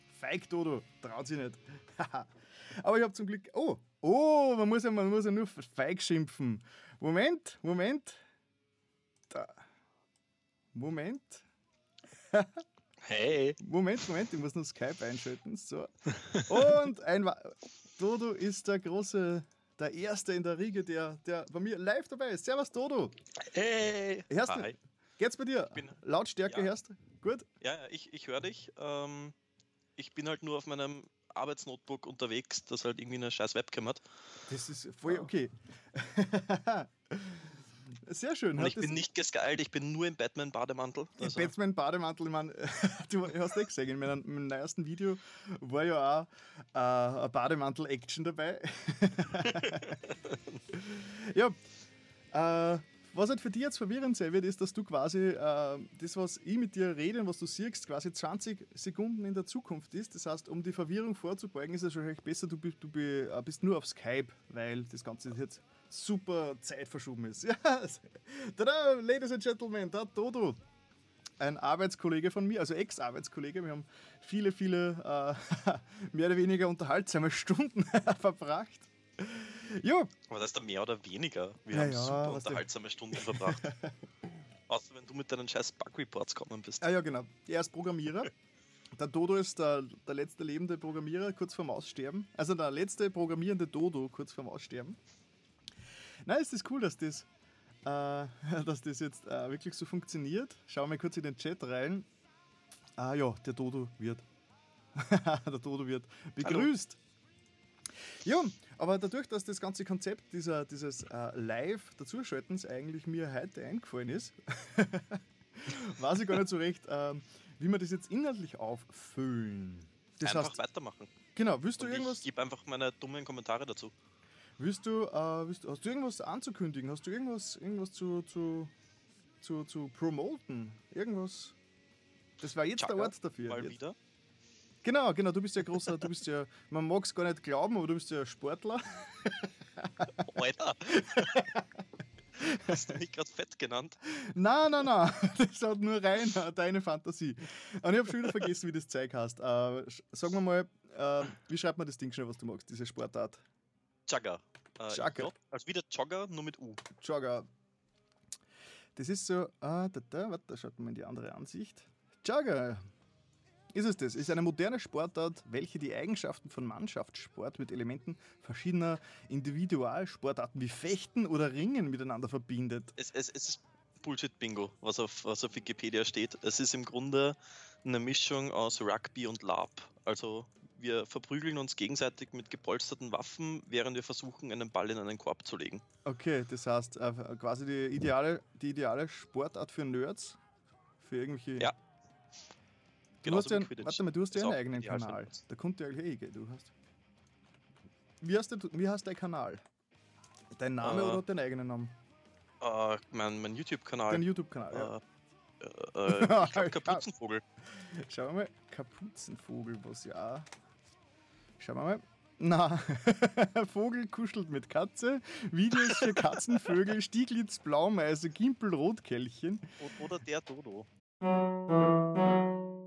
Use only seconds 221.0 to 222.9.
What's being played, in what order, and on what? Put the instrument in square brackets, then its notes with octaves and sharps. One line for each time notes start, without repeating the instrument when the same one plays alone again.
[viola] F#3
E3
F#3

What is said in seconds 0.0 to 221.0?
Feig, Dodo. Traut sich nicht. aber ich habe zum Glück. Oh, oh, man muss ja, man muss ja nur feig schimpfen. Moment, Moment. Da. Moment. Hey. Moment, Moment, ich muss noch Skype einschalten. So. Und ein Dodo ist der große, der Erste in der Riege, der, der bei mir live dabei ist. Servus, Dodo. Hey. Hörst Hi. Geht's bei dir? Bin, Lautstärke ja. hörst du? Gut? Ja, ich, ich höre dich. Ähm, ich bin halt nur auf meinem Arbeitsnotebook unterwegs, das halt irgendwie eine scheiß Webcam hat. Das ist voll okay. Sehr schön. Und ich bin nicht geskylt, ich bin nur im Batman-Bademantel. Also. Im Batman-Bademantel, ich meine, du hast ja gesehen, in meinem, meinem neuesten Video war ja auch äh, ein Bademantel-Action dabei. ja, äh, was halt für dich jetzt verwirrend sein wird, ist, dass du quasi äh, das, was ich mit dir rede und was du siehst, quasi 20 Sekunden in der Zukunft ist. Das heißt, um die Verwirrung vorzubeugen, ist es wahrscheinlich besser, du, du, äh, bist nur auf Skype, weil das Ganze jetzt super Zeit verschoben ist. Ja, tada, Ladies and Gentlemen, da Dodo. Ein Arbeitskollege von mir, also Ex-Arbeitskollege. Wir haben viele, viele äh, mehr oder weniger unterhaltsame Stunden verbracht. Jo. Aber das ist da mehr oder weniger. Wir ja, haben ja, super unterhaltsame Stunden verbracht. Außer wenn du mit deinen scheiß Bug-Reports gekommen bist. Ah ja, genau. Er ist Programmierer. Der Dodo ist der, der letzte lebende Programmierer kurz vorm Aussterben. Also der letzte programmierende Dodo kurz vorm Aussterben. Nein, ist das cool, dass das äh, dass das jetzt äh, wirklich so funktioniert. Schauen wir kurz in den Chat rein. Ah ja, der Dodo wird. der Dodo wird begrüßt. Hallo. Ja, aber dadurch, dass das ganze Konzept dieser, dieses äh, Live-Dazuschaltens eigentlich mir heute eingefallen ist, weiß ich gar nicht so recht, äh, wie wir das jetzt inhaltlich auffüllen. Das einfach heißt, weitermachen. Genau, willst du Und irgendwas. Ich gebe einfach meine dummen Kommentare dazu. Willst du, äh, willst hast du irgendwas anzukündigen? Hast du irgendwas, irgendwas zu, zu, zu, zu promoten? Irgendwas? Das war jetzt Chaka, der Ort dafür. Mal jetzt. wieder. Genau, genau, du bist ja großer, du bist ja, man mag es gar nicht glauben, aber du bist ja Sportler. Alter. Hast du mich gerade fett genannt? Nein, nein, nein. Das hat nur rein deine Fantasie. Und ich habe schon wieder vergessen, wie das Zeug heißt. Äh, sagen wir mal, äh, wie schreibt man das Ding schnell, was du magst, diese Sportart? Jugger. Äh, Jugger. Also wieder Jogger, nur mit U. Jogger. Das ist so, ah, da, da, warte, da schaut man in die andere Ansicht. Jogger ist es das. Ist eine moderne Sportart, welche die Eigenschaften von Mannschaftssport mit Elementen verschiedener Individualsportarten wie Fechten oder Ringen miteinander verbindet. Es, es, es ist Bullshit-Bingo, was auf, was auf Wikipedia steht. Es ist im Grunde eine Mischung aus Rugby und LARP. Also wir verprügeln uns gegenseitig mit gepolsterten Waffen, während wir versuchen, einen Ball in einen Korb zu legen. Okay, das heißt äh, quasi die ideale, die ideale Sportart für Nerds? Für irgendwelche. Ja, Du hast ja, warte mal, du hast ja einen eigenen Kanal. Da kommt ja eigentlich eh, du hast. Wie heißt, der, wie heißt dein Kanal? Dein Name uh, oder deinen eigenen Namen? Uh, mein, mein YouTube-Kanal. Dein YouTube-Kanal, ja. Uh, uh, ich glaub, Kapuzenvogel. Schauen wir mal, Kapuzenvogel, was ja. Schauen wir mal. Na, Vogel kuschelt mit Katze, Videos für Katzenvögel, Stieglitz, Blaumeise, Gimpel, Rotkehlchen. Oder der Dodo.